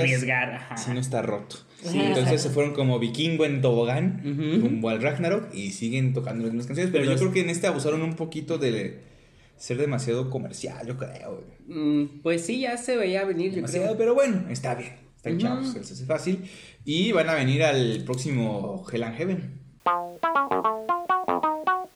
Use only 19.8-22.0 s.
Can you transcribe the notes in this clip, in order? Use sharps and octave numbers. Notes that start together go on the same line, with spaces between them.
F3
E4
C#4
F#2
A3
F4
F#4
F2
D#4
F#4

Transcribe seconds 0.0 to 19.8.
arriesgar. Ajá. Si no está roto. Sí, Entonces exacto. se fueron como vikingo en tobogán, Ujú. rumbo al Ragnarok y siguen tocando las mismas canciones. Pero, Pero yo es- creo que en este abusaron un poquito de ser demasiado comercial, yo creo. Mm, Pues sí, ya se veía venir, yo Demasiado, creo. pero bueno, está bien. Están Ujú. chavos, se les hace fácil. Y van a venir al próximo Hell and Heaven.